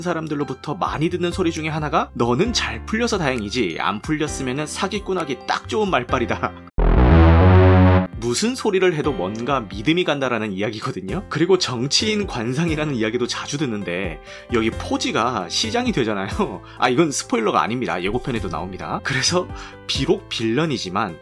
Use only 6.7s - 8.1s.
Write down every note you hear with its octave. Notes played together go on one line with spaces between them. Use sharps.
E1
B1
E2
F#2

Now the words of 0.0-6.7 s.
사람들로부터 많이 듣는 소리 중에 하나가 너는 잘 풀려서 다행이지 안 풀렸으면 사기꾼하기 딱 좋은 말빨이다.